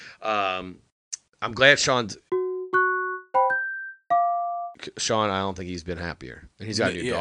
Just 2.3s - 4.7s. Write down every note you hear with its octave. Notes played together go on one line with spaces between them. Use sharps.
F#4
F#4 C#6 F#6
C5 G5 B5
G6
F5 D6